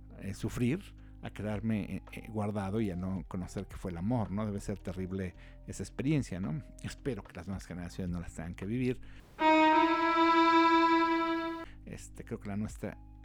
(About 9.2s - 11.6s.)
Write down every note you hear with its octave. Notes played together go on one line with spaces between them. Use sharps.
D#4
E4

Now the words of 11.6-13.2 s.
Este, creo que la nuestra